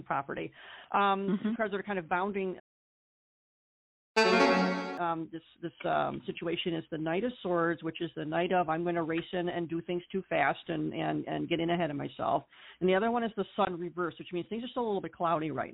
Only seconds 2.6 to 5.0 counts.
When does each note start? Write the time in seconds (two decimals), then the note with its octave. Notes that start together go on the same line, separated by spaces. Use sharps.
4.17 A3
4.24 F#3
4.32 A#3
4.40 C#4
4.47 F#3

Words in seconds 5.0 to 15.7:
um, this this um, situation is the Knight of Swords, which is the Knight of I'm going to race in and do things too fast and and and get in ahead of myself. And the other one is the Sun reverse, which means things are still a little bit cloudy right